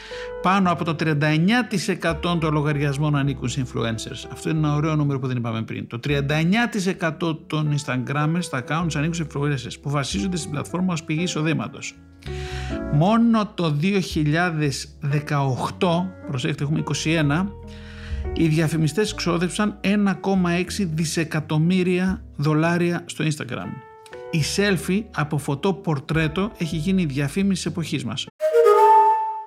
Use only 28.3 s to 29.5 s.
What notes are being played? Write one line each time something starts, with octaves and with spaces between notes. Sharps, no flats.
D#5
A#4
G#4
A5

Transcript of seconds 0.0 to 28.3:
Πάνω από το 39% των λογαριασμών ανήκουν σε influencers. Αυτό είναι ένα ωραίο νούμερο που δεν είπαμε πριν. Το 39% των Instagramers, τα accounts ανήκουν σε influencers που βασίζονται στην πλατφόρμα ως πηγή εισοδήματος. Μόνο το 2018, προσέξτε έχουμε 21, οι διαφημιστές ξόδεψαν 1,6 δισεκατομμύρια δολάρια στο Instagram. Η selfie από φωτό πορτρέτο έχει γίνει η διαφήμιση της εποχής μας.